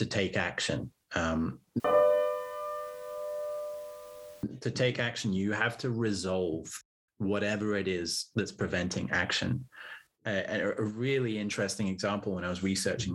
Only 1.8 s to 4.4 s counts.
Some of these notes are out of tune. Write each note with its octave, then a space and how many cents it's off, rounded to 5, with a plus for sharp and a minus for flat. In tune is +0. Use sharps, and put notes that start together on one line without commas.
B4 +25 D5 +25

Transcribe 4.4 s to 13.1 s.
to take action, you have to resolve whatever it is that's preventing action a, a, really interesting example when I was researching